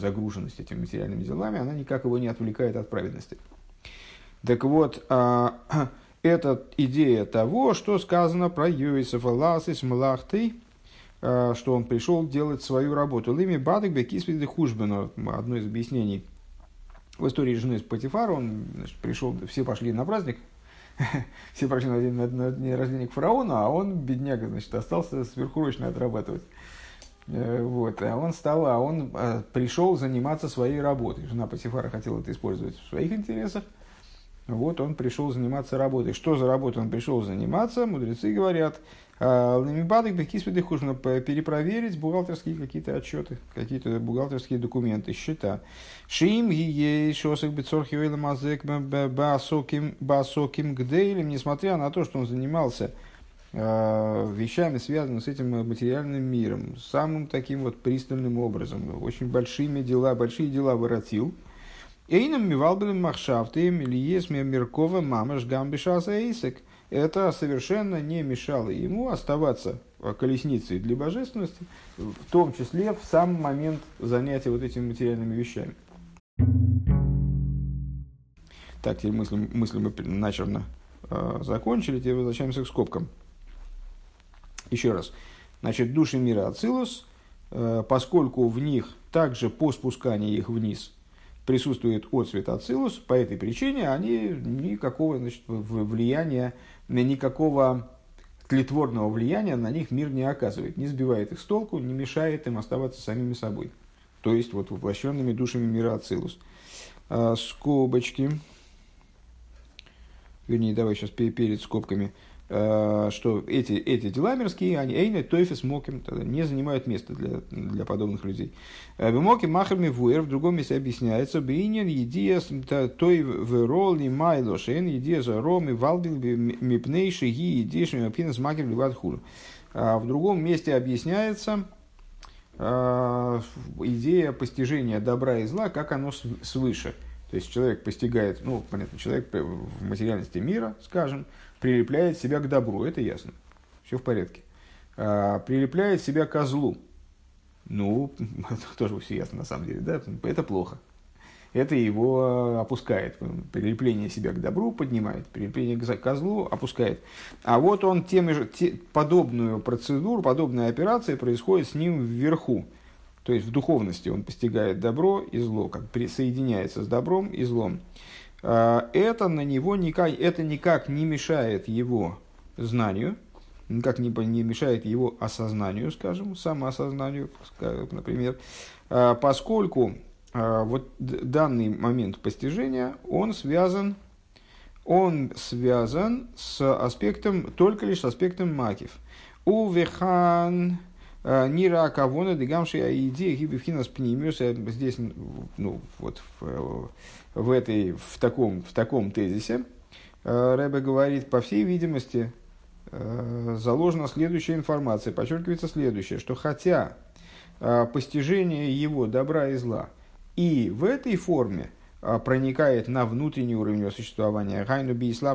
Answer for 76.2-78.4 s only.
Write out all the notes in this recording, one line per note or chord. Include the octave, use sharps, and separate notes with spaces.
F#2 A#2 B3 C4
B1 C#3 F#3